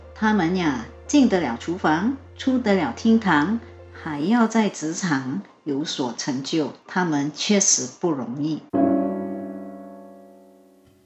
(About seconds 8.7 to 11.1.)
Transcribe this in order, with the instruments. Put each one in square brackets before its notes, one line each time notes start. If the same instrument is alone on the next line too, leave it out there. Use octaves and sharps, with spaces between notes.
[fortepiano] G2 F#3 C#4 D4 E4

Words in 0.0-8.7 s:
她们呀，进得了厨房，出得了厅堂，还要在职场有所成就，她们确实不容易。